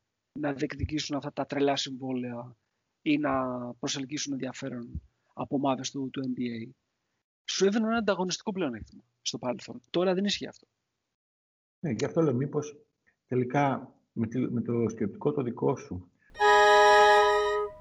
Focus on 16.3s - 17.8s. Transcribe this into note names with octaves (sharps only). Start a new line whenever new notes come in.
G#4 D#5 G#5 B5 A#6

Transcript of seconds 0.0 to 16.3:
να διεκδικήσουν αυτά τα τρελά συμβόλαια ή να προσελκύσουν ενδιαφέρον από ομάδες του, του NBA, σου έδινε ένα ανταγωνιστικό πλεονέκτημα στο παρελθόν. Τώρα δεν ισχύει αυτό. Ναι, γι' αυτό λέω μήπως τελικά με, το σκεπτικό το δικό σου,